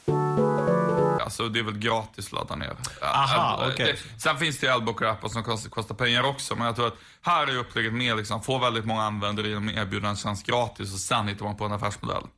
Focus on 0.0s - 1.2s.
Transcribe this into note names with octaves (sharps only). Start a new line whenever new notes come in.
D3 F#4 A4
A3 G#4 B4
C#5
F3 B4 D5
A4
D3 G#4 B4